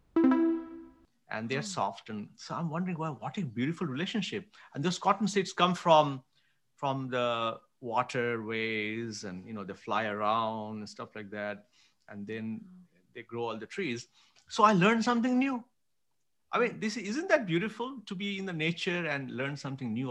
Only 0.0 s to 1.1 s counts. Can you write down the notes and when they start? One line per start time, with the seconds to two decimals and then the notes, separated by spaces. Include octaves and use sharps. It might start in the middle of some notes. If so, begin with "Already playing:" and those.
0.16 E4
0.24 C4
0.31 E4